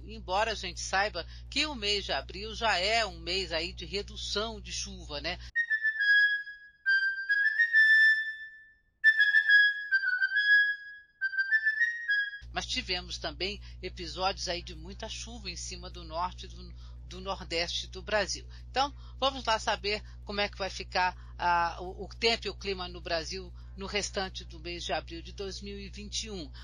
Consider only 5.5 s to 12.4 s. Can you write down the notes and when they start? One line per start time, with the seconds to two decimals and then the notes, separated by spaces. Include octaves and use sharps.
5.56 A#6
5.70 A6
5.84 A6
5.99 G#6
6.86 G6
7.29 G#6
7.43 A6
7.58 A#6
7.73 A6
9.04 A6
9.19 G#6
9.33 A6
9.48 G#6
9.91 G6
10.05 F#6
10.20 G6
10.34 G#6
11.21 G6
11.36 G6
11.51 A6
11.65 A6
11.79 A#6
12.08 G#6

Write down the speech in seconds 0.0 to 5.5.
Embora a gente saiba que o mês de abril já é um mês aí de redução de chuva, né?